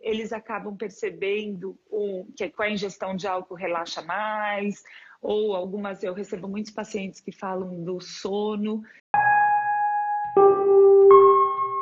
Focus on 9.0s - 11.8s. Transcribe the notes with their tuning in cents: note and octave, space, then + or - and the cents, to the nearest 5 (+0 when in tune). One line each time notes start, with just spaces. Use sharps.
G#5 +0
G4 +10
C#6 -40